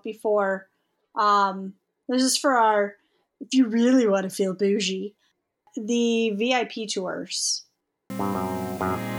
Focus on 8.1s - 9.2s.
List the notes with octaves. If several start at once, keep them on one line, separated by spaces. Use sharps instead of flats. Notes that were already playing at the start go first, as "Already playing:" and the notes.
Already playing: A#2 G3 C4
G2
F#2
F#2 A#2 G3 C4 D#4 G#4